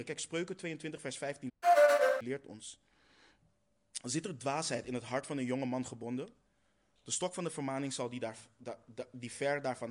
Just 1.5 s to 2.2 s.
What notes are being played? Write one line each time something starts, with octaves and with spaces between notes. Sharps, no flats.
F5
D5
D5
C5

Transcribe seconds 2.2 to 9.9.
leert ons Zit er dwaasheid in het hart van een jonge man gebonden? De stok van de vermaning zal die, daar, die ver daarvan